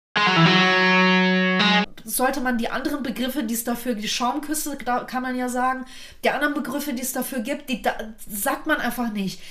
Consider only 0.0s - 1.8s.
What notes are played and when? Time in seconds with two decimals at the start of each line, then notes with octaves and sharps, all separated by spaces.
0.18 G#3
0.27 F#3
0.37 E3
0.46 F#3
1.60 G#3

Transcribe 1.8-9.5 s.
sollte man die anderen Begriffe, die es dafür, die Schaumküsse, kann man ja sagen, die anderen Begriffe, die es dafür gibt, die da, sagt man einfach nicht.